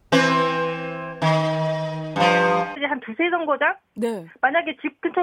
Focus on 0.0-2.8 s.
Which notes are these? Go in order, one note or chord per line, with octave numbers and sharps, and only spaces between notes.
E3 C4 B4
D#3
G2 F3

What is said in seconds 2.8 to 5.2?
이제 한 두세 정거장? 네. 만약에 집 근처